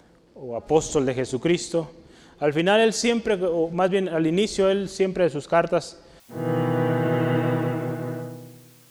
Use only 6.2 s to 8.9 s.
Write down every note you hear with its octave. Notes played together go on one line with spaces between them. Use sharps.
B2 D#3 E3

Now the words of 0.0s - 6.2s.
o apóstol de Jesucristo, al final él siempre, o más bien al inicio, él siempre de sus cartas